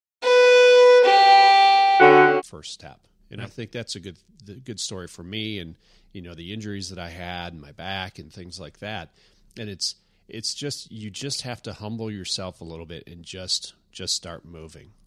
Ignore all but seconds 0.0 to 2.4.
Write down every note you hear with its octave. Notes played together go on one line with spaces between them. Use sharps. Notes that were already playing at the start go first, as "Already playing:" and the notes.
B4
G4
D3 C#4 F#4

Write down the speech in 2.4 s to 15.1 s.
first step. And I think that's a good the good story for me and you know the injuries that I had and my back and things like that. And it's it's just you just have to humble yourself a little bit and just just start moving.